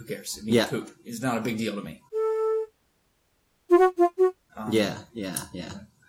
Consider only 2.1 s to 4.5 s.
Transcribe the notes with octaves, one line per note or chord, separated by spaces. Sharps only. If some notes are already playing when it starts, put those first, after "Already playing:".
A4
F4
F#4
F4
F#4